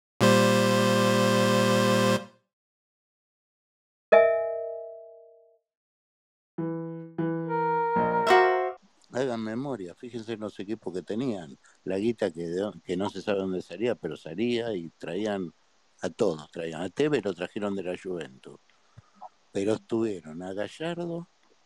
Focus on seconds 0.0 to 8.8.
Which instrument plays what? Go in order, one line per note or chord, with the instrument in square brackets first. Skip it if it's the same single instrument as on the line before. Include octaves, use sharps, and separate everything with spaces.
[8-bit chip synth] A#2 G3 C5
[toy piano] A#4 D#5 E5 G#5
[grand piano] E3
E3
[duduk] A#4
[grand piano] A#1 D#5
[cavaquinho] F#4 C5 E5 [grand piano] F5 D6 F6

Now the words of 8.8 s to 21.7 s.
hagan memoria, fíjense en los equipos que tenían, la guita que, de- que no se sabe dónde salía, pero salía y traían a todos, traían a Tevez lo trajeron de la Juventus, pero estuvieron a Gallardo,